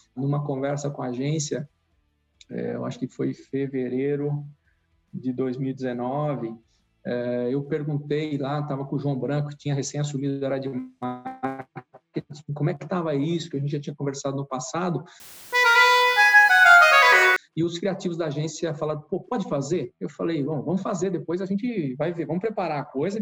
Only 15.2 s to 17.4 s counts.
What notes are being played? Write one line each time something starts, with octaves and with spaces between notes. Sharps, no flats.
B4
A#4
B4
G#5
G#5
F#5
F5
D#5
C#5
B4
F#4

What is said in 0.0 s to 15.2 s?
numa conversa com a agência, é, eu acho que foi fevereiro de 2019, é, eu perguntei lá, estava com o João Branco, que tinha recém assumido, era de marketing, como é que estava isso, que a gente já tinha conversado no passado,